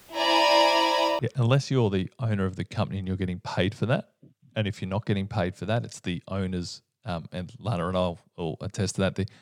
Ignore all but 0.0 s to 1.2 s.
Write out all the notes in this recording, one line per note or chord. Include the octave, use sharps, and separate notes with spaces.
E4 C5 D5 G#5 A#5 B5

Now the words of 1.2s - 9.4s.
Yeah, unless you're the owner of the company and you're getting paid for that. And if you're not getting paid for that, it's the owner's um, and Lana and I will attest to that. The,